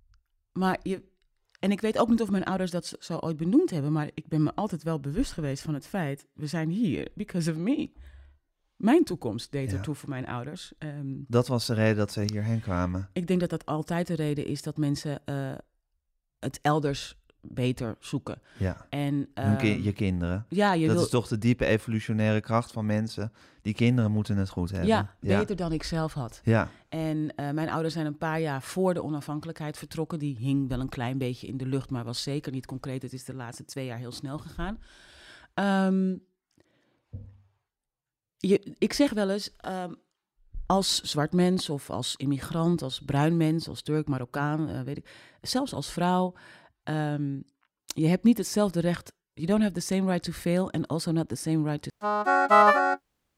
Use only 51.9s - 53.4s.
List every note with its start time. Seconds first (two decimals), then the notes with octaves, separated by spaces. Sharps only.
52.02 G#3
52.25 C#4 F#4
52.50 G#3 E5
52.67 D5
52.74 C#4 F#4